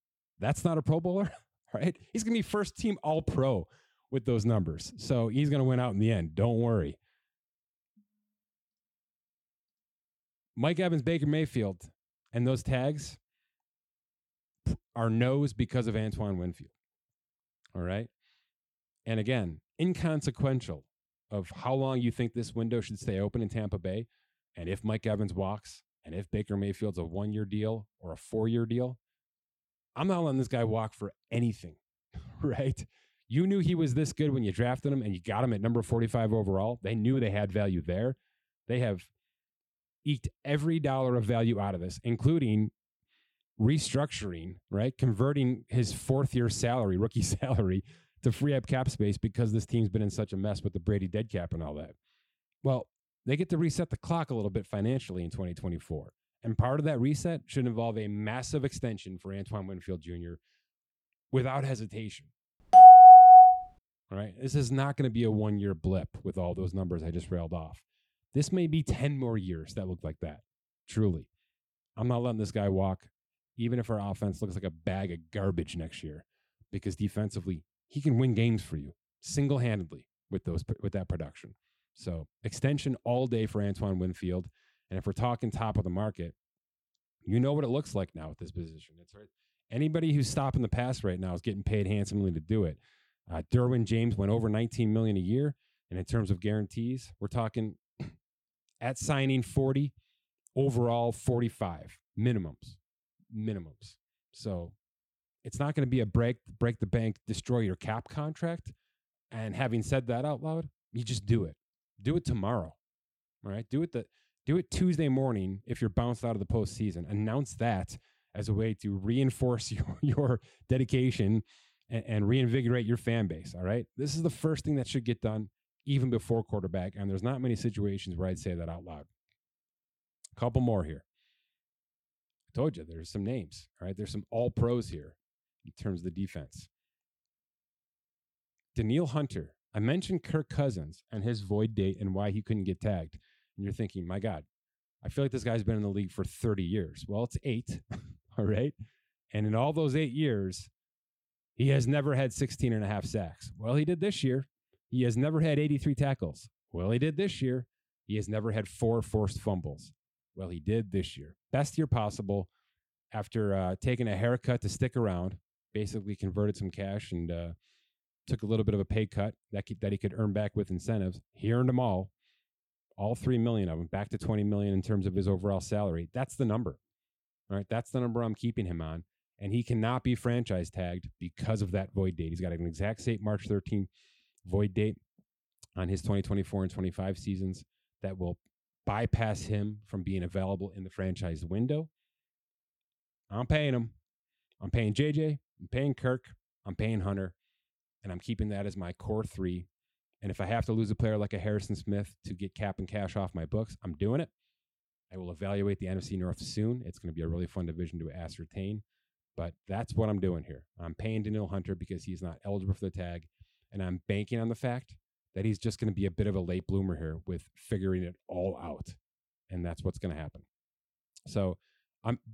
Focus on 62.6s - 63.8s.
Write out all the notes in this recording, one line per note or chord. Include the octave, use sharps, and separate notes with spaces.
F#5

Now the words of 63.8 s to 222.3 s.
All right. This is not going to be a one year blip with all those numbers I just railed off. This may be 10 more years that look like that. Truly. I'm not letting this guy walk, even if our offense looks like a bag of garbage next year, because defensively, he can win games for you single handedly with those with that production. So extension all day for Antoine Winfield. And if we're talking top of the market, you know what it looks like now at this position. It's right. Anybody who's stopping the pass right now is getting paid handsomely to do it. Uh, Derwin James went over 19 million a year, and in terms of guarantees, we're talking at signing 40, overall 45 minimums, minimums. So it's not going to be a break break the bank, destroy your cap contract. And having said that out loud, you just do it. Do it tomorrow. All right. Do it the do it Tuesday morning if you're bounced out of the postseason. Announce that as a way to reinforce your, your dedication and, and reinvigorate your fan base. All right. This is the first thing that should get done even before quarterback. And there's not many situations where I'd say that out loud. Couple more here. I told you there's some names. All right. There's some all pros here in terms of the defense. Danielle Hunter. I mentioned Kirk Cousins and his void date and why he couldn't get tagged. And you're thinking, my God, I feel like this guy's been in the league for 30 years. Well, it's eight. all right. And in all those eight years, he has never had 16 and a half sacks. Well, he did this year. He has never had 83 tackles. Well, he did this year. He has never had four forced fumbles. Well, he did this year. Best year possible after uh, taking a haircut to stick around, basically converted some cash and uh, took a little bit of a pay cut that, that he could earn back with incentives. He earned them all, all 3 million of them, back to 20 million in terms of his overall salary. That's the number. All right. That's the number I'm keeping him on. And he cannot be franchise tagged because of that void date. He's got an exact same March 13th void date on his 2024 and 25 seasons that will bypass him from being available in the franchise window. I'm paying him. I'm paying JJ. I'm paying Kirk. I'm paying Hunter. And I'm keeping that as my core three. And if I have to lose a player like a Harrison Smith to get cap and cash off my books, I'm doing it. I will evaluate the NFC North soon. It's going to be a really fun division to ascertain. But that's what I'm doing here. I'm paying Danielle Hunter because he's not eligible for the tag. And I'm banking on the fact that he's just going to be a bit of a late bloomer here with figuring it all out. And that's what's going to happen. So I'm